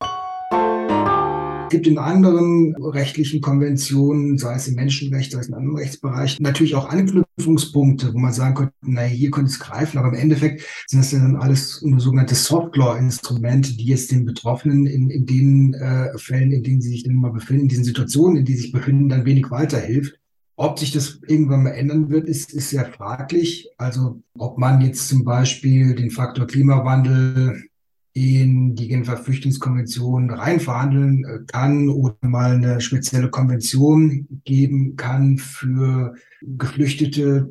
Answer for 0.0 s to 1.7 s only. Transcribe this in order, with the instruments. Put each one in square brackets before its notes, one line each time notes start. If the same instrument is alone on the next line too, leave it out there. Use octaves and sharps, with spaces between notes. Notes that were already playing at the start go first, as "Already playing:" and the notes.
[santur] F#5 [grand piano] C#6 F#7
[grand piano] A3 C5 [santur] F4 A4 C#6
[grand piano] G#2 D5 A#5
[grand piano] D2 [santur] G4